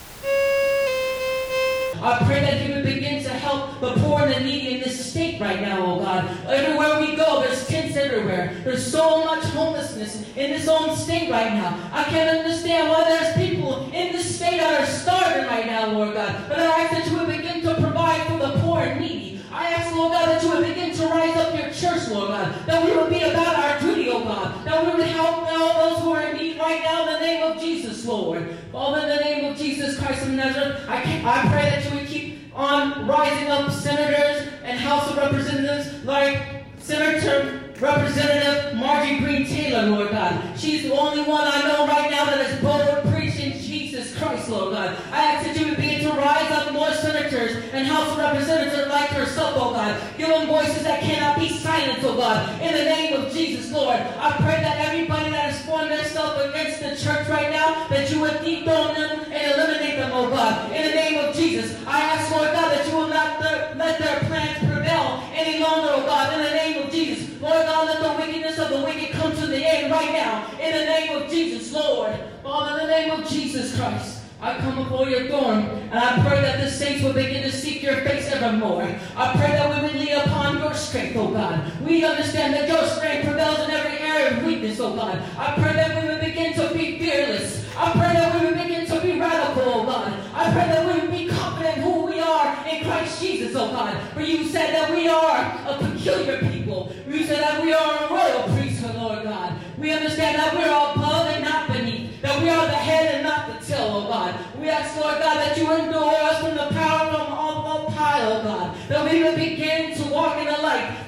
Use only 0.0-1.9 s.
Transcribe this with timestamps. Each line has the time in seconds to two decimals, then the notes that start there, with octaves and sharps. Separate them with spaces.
0.24 C#5
0.87 C5
1.18 C5
1.50 C5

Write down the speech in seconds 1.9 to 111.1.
I pray that you would begin to help the poor and the needy in this state right now, oh God. Everywhere we go, there's tents everywhere. There's so much homelessness in this own state right now. I can't understand why there's people in this state that are starving right now, Lord God. But I ask that you would begin to provide for the poor and needy. I ask, Lord God, that you would begin to rise up your church, Lord God. That we would be about our duty, oh God. That we would help all those who are in need right now in the name of Jesus, Lord. Father, in the name of Jesus Christ of Nazareth, I, I pray that you would keep on rising up senators and House of Representatives like Senator Representative Margie Green Taylor, Lord God. She's the only one I know right now that is bold preaching Jesus Christ, Lord God. I ask that you would begin to rise up more senators and House of Representatives like herself, oh God. Give them voices that cannot be silenced, oh God. In the name of Jesus, Lord. I pray that everybody that has formed themselves against the church right now, that you would dethrone them and eliminate them, oh God. In the name of Jesus, I ask, Lord God, that you will not let their plans prevail any longer, oh God. In the name of Jesus, Lord God, let the wickedness of the wicked come to the end right now. In the name of Jesus, Lord. Name of Jesus Christ. I come before your throne, and I pray that the saints will begin to seek your face evermore. I pray that we will lean upon your strength, oh God. We understand that your strength prevails in every area of weakness, oh God. I pray that we will begin to be fearless. I pray that we will begin to be radical, oh God. I pray that we will be confident who we are in Christ Jesus, oh God. For you said that we are a peculiar people. You said that we are a royal priesthood, Lord God. We understand that we're above oh God. We ask, Lord God, that you endure us from the power from on high, oh God. That we will begin to walk in the light.